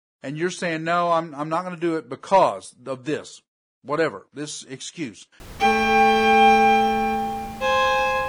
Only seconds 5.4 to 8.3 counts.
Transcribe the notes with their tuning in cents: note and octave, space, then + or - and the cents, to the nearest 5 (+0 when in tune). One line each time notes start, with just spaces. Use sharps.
A3 +0 G5 +25
C5 +0 G#5 +0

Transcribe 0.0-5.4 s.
And you're saying, no, I'm, I'm not going to do it because of this, whatever, this excuse.